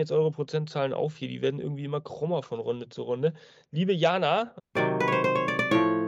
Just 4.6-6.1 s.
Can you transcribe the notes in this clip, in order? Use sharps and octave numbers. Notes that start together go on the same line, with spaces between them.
C3 D#3 F#3 D5
B4
C5 C#5
C5
C#5
D5
D5
A2 F3 C#5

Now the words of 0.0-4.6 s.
mir jetzt eure Prozentzahlen auf hier. Die werden irgendwie immer krummer von Runde zu Runde. Liebe Jana,